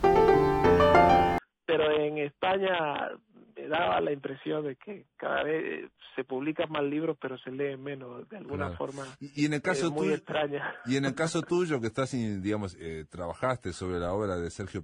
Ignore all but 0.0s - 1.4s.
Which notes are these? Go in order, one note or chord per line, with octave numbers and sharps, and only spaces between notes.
F3 G4
A4
G4
D3
F2 A4
D5
F3 F5
G5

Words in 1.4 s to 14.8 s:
Pero en España me daba la impresión de que cada vez se publican más libros pero se leen menos de alguna Claro. forma Y, y en el caso eh, muy tuyo, extraña. y en el caso tuyo que estás, digamos, eh, trabajaste sobre la obra de Sergio